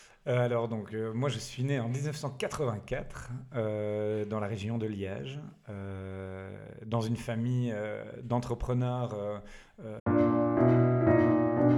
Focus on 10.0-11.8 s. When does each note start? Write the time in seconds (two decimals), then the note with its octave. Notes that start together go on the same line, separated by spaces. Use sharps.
10.06 A#2 D4
10.57 B2 E4
11.01 E4
11.07 A#2 D#4
11.56 B2 D4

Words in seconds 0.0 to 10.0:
Euh, alors donc euh, moi je suis né en 1984 euh, dans la région de Liège, dans une famille d'entrepreneurs